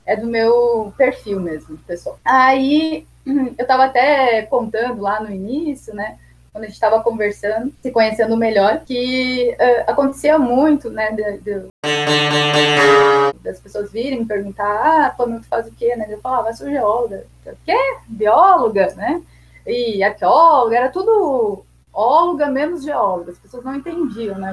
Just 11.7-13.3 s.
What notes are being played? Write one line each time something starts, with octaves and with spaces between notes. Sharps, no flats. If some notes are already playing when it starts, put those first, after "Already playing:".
D3
D3
D3
D3
C#3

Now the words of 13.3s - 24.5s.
das pessoas virem me perguntar, ah, pô, tu faz o quê, né? Eu falava, ah, sou geóloga. Quê? Bióloga, né? E arqueóloga, era tudo óloga menos geóloga. As pessoas não entendiam, né?